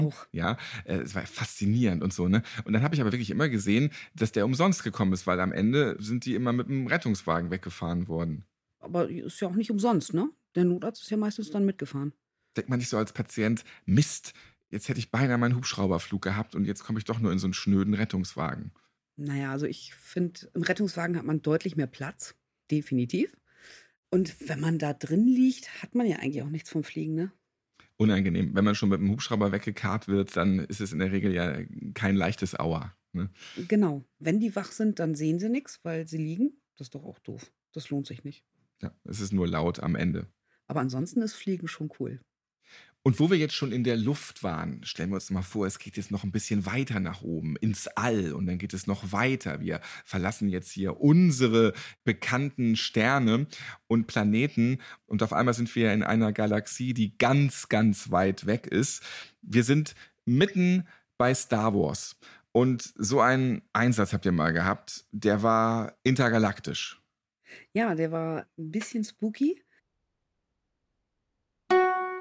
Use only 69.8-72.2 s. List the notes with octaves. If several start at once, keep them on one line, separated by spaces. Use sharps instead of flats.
F#4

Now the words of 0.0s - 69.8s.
Ich auch. Ja, äh, es war faszinierend und so, ne? Und dann habe ich aber wirklich immer gesehen, dass der umsonst gekommen ist, weil am Ende sind die immer mit dem Rettungswagen weggefahren worden. Aber ist ja auch nicht umsonst, ne? Der Notarzt ist ja meistens dann mitgefahren. Denkt man nicht so als Patient, Mist, jetzt hätte ich beinahe meinen Hubschrauberflug gehabt und jetzt komme ich doch nur in so einen schnöden Rettungswagen. Naja, also ich finde, im Rettungswagen hat man deutlich mehr Platz. Definitiv. Und wenn man da drin liegt, hat man ja eigentlich auch nichts vom Fliegen, ne? Unangenehm. Wenn man schon mit dem Hubschrauber weggekarrt wird, dann ist es in der Regel ja kein leichtes Auer. Ne? Genau. Wenn die wach sind, dann sehen sie nichts, weil sie liegen. Das ist doch auch doof. Das lohnt sich nicht. Ja, es ist nur laut am Ende. Aber ansonsten ist Fliegen schon cool. Und wo wir jetzt schon in der Luft waren, stellen wir uns mal vor, es geht jetzt noch ein bisschen weiter nach oben, ins All und dann geht es noch weiter. Wir verlassen jetzt hier unsere bekannten Sterne und Planeten und auf einmal sind wir in einer Galaxie, die ganz, ganz weit weg ist. Wir sind mitten bei Star Wars. Und so einen Einsatz habt ihr mal gehabt, der war intergalaktisch. Ja, der war ein bisschen spooky.